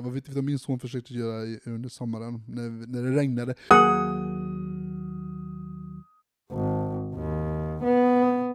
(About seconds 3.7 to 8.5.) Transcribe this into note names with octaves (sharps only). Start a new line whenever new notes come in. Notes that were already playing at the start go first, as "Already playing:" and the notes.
D#2 F#3 A#3 G#4 F#5 D#6
G#1
D#2
B3